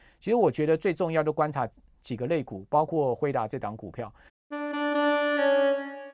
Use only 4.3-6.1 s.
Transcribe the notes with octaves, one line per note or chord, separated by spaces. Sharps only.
D4
D4
D4
C#4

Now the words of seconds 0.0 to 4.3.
其实我觉得最重要的观察。几个类股，包括辉达这档股票。